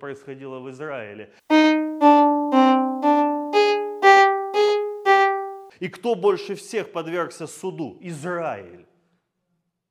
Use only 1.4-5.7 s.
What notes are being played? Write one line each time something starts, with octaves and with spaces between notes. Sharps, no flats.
D#4
D4
C4
D4
G#4
G4
G#4
G4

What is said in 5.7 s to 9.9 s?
И кто больше всех подвергся суду? Израиль.